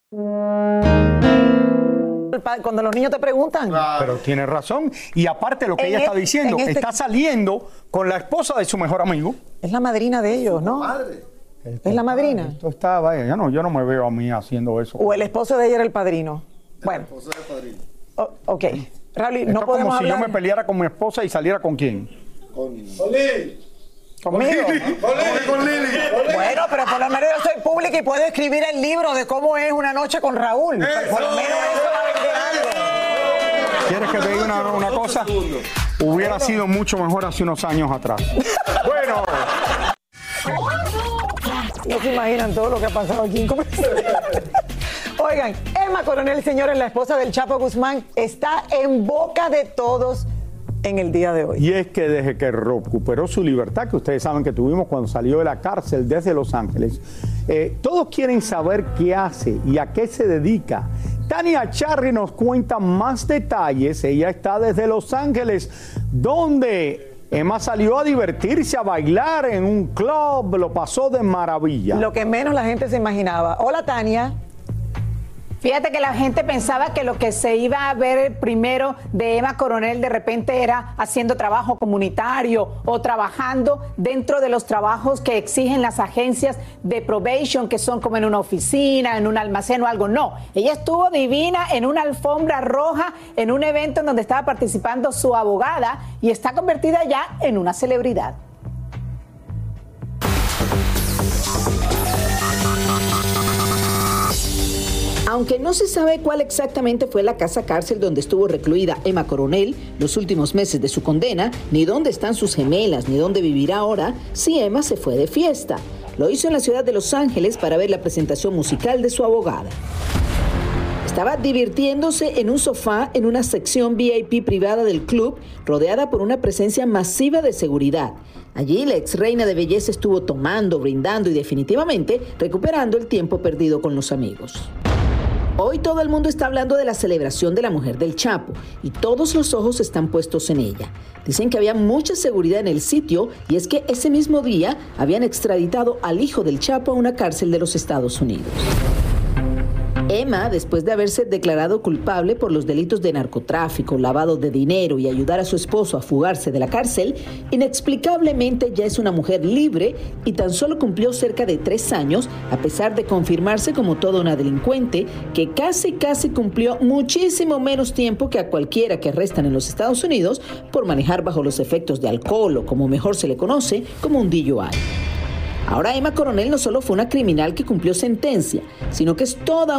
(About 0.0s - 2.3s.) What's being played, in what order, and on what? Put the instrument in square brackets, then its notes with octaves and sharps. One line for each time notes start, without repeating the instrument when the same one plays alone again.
[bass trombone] G#3
[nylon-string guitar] D#2 A#3 D#4
[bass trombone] E3 [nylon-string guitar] A#3 C4 E4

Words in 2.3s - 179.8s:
el pa- cuando los niños te preguntan? Pero tiene razón. Y aparte lo que En ella está este- diciendo, en este- está saliendo con la esposa de su mejor amigo. Es la madrina de ellos, ¿no? Es la madrina. Esto está, vaya, yo no, yo no me veo a mí haciendo eso. O el esposo de ella era el padrino. Bueno. O- ok. Raúl, no podemos como si yo me peleara con mi esposa y saliera con quién. Con Lili. ¿Conmigo? Con Lili, con Lili. Bueno, pero por lo menos yo soy pública y puedo escribir el libro de cómo es una noche con Raúl. Por lo menos eso va a vender algo. ¿Quieres que te diga una, una cosa? Hubiera sido mucho mejor hace unos años atrás. bueno, No se imaginan todo lo que ha pasado aquí. ¿Cómo es? Oigan, Emma Coronel, señores, la esposa del Chapo Guzmán, está en boca de todos en el día de hoy. y es que desde que recuperó su libertad, que ustedes saben que tuvimos cuando salió de la cárcel desde Los Ángeles, eh, todos quieren saber qué hace y a qué se dedica. Tania Charry nos cuenta más detalles. Ella está desde Los Ángeles, donde Emma salió a divertirse, a bailar en un club, lo pasó de maravilla. Lo que menos la gente se imaginaba. Hola, Tania. Fíjate que la gente pensaba que lo que se iba a ver primero de Emma Coronel de repente era haciendo trabajo comunitario o trabajando dentro de los trabajos que exigen las agencias de probation, que son como en una oficina, en un almacén o algo. No, ella estuvo divina en una alfombra roja, en un evento en donde estaba participando su abogada y está convertida ya en una celebridad. Aunque no se sabe cuál exactamente fue la casa cárcel donde estuvo recluida Emma Coronel los últimos meses de su condena, ni dónde están sus gemelas, ni dónde vivirá ahora, si Emma se fue de fiesta. Lo hizo en la ciudad de Los Ángeles para ver la presentación musical de su abogada. Estaba divirtiéndose en un sofá en una sección VIP privada del club, rodeada por una presencia masiva de seguridad. Allí la ex reina de belleza estuvo tomando, brindando y definitivamente recuperando el tiempo perdido con los amigos. Hoy todo el mundo está hablando de la celebración de la mujer del Chapo y todos los ojos están puestos en ella. Dicen que había mucha seguridad en el sitio y es que ese mismo día habían extraditado al hijo del Chapo a una cárcel de los Estados Unidos. Emma, después de haberse declarado culpable por los delitos de narcotráfico, lavado de dinero y ayudar a su esposo a fugarse de la cárcel, inexplicablemente ya es una mujer libre y tan solo cumplió cerca de tres años, a pesar de confirmarse como toda una delincuente que casi casi cumplió muchísimo menos tiempo que a cualquiera que arrestan en los Estados Unidos por manejar bajo los efectos de alcohol o como mejor se le conoce, como un DUI. Ahora Emma Coronel no solo fue una criminal que cumplió sentencia, sino que es toda